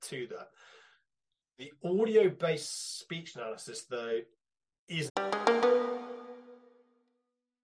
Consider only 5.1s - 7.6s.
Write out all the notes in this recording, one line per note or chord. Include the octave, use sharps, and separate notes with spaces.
G3
G#3
A#3
B3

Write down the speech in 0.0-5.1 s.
to that. The audio based speech analysis, though, is